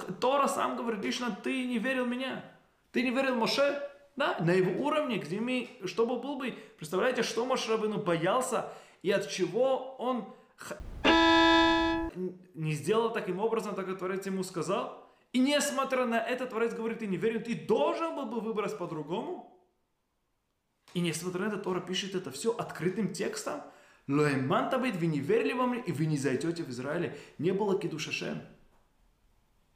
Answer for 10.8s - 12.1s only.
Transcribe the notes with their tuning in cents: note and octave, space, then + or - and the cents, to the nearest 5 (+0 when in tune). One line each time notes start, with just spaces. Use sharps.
E4 +0 G#5 +45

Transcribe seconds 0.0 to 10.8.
Тора сам говорит, лично ты не верил меня. Ты не верил Моше? Да, на его уровне, где мы, чтобы был бы, представляете, что Моше Рабину боялся и от чего он